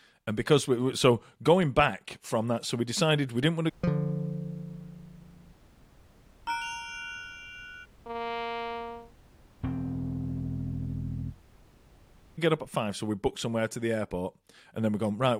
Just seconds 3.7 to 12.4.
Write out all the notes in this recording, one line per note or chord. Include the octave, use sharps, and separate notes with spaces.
D3 F3
A#5 F6 F#6 D7
F7
A#3
E1 C4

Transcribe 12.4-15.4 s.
get up at five, so we booked somewhere to the airport, and then we're going right.